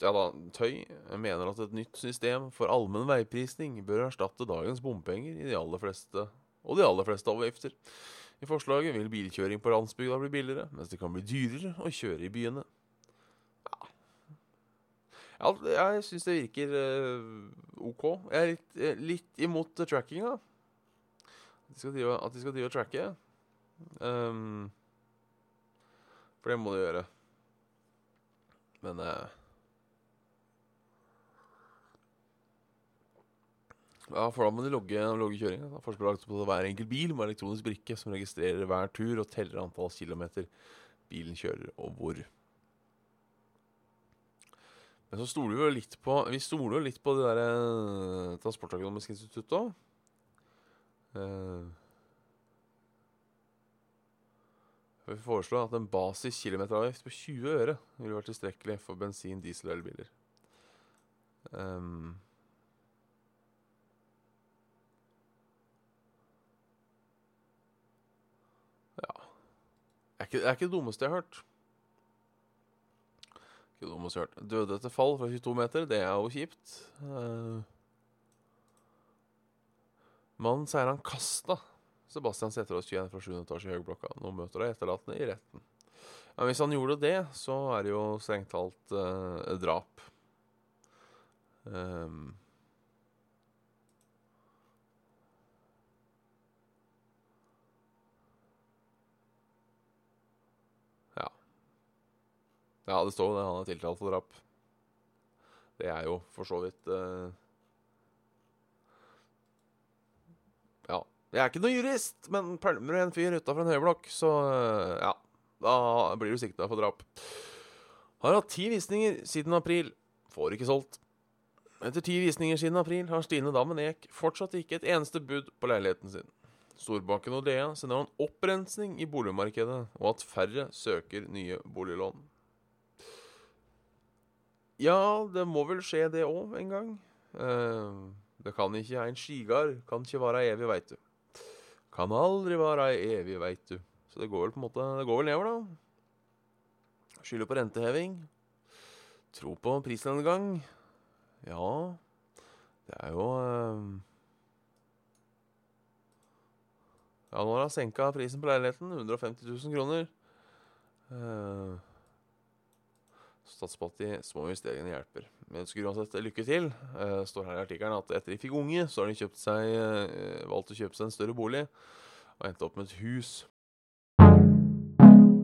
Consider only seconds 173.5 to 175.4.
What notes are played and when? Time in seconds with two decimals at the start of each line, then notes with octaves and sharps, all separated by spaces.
174.19 F#2 D3 F3 G#3
175.00 C#3 F3 G#3 B3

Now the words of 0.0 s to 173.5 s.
ja da, TØI, mener at et nytt system for allmenn veiprisning bør erstatte dagens bompenger i de aller fleste og de aller fleste avgifter. I forslaget vil bilkjøring på landsbygda bli billigere, mens det kan bli dyrere å kjøre i byene. Ja. Jeg syns det virker eh, OK. Jeg er litt, eh, litt imot trackinga. At de skal drive, at de skal drive og tracke. Um, for det må de gjøre. Men uh, Ja, for da må de logge, logge kjøringa. Lagt på hver enkelt bil med elektronisk brikke som registrerer hver tur og teller antall kilometer bilen kjører, og hvor. Men så stoler vi jo litt på Vi stoler jo litt på det der eh, Transportøkonomiske instituttet òg. vi foreslår at en basis kilometeravgift på 20 øre ville vært tilstrekkelig for bensin-, diesel- og elbiler. Um, ja Det er det er ikke det dummeste jeg har hørt. Dummeste jeg har. Døde etter fall fra 22 meter, det er jo kjipt. Uh, Mannen sier han kasta Sebastian Sæterås 21 fra 7. etasje i Høgblokka. Nå møter de etterlatende i retten. Ja, hvis han gjorde det, så er det jo strengt talt uh, drap. Um, ja. Ja, det står jo det. Han er tiltalt for drap. Det er jo for så vidt uh, Ja. Jeg er ikke noen jurist, men pælmer du en fyr utafor en høyblokk, så uh, ja. Da blir du sikta for drap. Har hatt ti visninger siden april. Får ikke solgt. Etter ti visninger siden april har Stine Dammen Eek fortsatt ikke et eneste bud på leiligheten sin. Storbanken Nordea sender en opprensning i boligmarkedet, og at færre søker nye boliglån. Ja, det må vel skje det òg en gang. Uh, det kan ikke en skigard, kan ikke være evig, veit du. Kan aldri være evig, veit du. Så det går vel på en måte Det går vel nedover, da. Skylder på renteheving. Tro på prisnedgang. Ja, det er jo uh... Ja, nå har han senka prisen på leiligheten. 150 000 kroner. Uh... Statspatt de små investeringene hjelper. Men ønsker uansett lykke til. Uh, står her i artikkelen at etter de fikk unge, så har de seg, uh, valgt å kjøpe seg en større bolig. Og endte opp med et hus